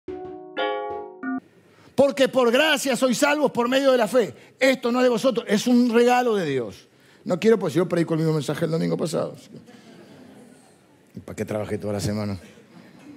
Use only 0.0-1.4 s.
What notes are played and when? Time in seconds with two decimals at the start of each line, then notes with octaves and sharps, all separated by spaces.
0.08 D#4 F#4
0.25 D#4 F#4
0.57 D#4 G#4 C5 F5 G#5
0.90 F#4 A#4
1.23 C4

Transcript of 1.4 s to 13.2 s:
Porque por gracia sois salvos por medio de la fe. Esto no es de vosotros, es un regalo de Dios. No quiero, pues yo predico el mismo mensaje el domingo pasado. ¿Para qué trabajé toda la semana?